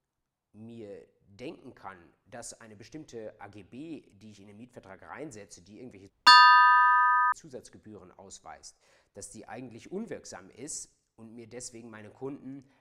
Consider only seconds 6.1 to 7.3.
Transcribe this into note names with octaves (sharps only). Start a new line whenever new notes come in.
B5 D#6 G6 A6